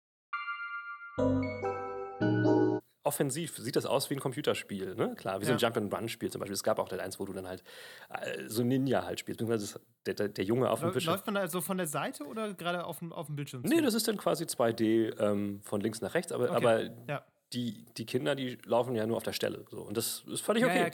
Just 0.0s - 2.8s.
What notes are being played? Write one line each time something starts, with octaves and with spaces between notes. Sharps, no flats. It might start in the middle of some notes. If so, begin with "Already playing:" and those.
D6 F6 C7
G1 A3 C4 B4 D5 D#5
C#7
G4 B4 G5 E6
A#2 F#3 A3 D#4 G#4 F#6
D4 D#4 F#4 G#4 A#4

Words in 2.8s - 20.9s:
offensiv sieht das aus wie ein Computerspiel, ne? Klar, wie ja. so ein Jump-and-Run-Spiel zum Beispiel. Es gab auch das eins, wo du dann halt äh, so Ninja halt spielst, beziehungsweise der, der, der Junge auf dem Bildschirm. Läuft man da so von der Seite oder gerade auf dem, auf dem Bildschirm? Nee, das ist dann quasi 2D ähm, von links nach rechts, aber, okay. aber ja. Die, die Kinder, die laufen ja nur auf der Stelle. So. Und das ist völlig okay.